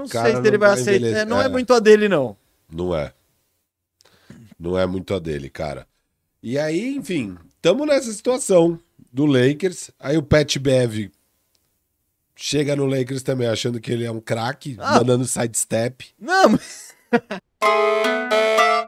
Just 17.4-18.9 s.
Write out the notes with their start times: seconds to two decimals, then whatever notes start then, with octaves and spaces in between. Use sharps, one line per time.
17.62 A3 G#4 C6
18.04 B3
18.31 A3
18.58 E5 F5 D6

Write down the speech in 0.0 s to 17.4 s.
não Cara, sei se ele vai vai aceitar. é, não é. é. muito a dele, não. Não é. Não é muito a dele, cara. E aí, enfim, tamo nessa situação do Lakers. Aí o Pat Bev chega no Lakers também achando que ele é um craque, Ah. mandando sidestep. Não, mas...